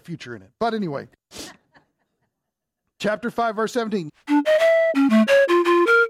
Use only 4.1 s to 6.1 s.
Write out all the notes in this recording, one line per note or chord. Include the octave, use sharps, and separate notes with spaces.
D4
D#5
E5
C#4
A3
C#5
F4
F4
A#4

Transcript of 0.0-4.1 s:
future in it. But anyway. Chapter 5, verse 17.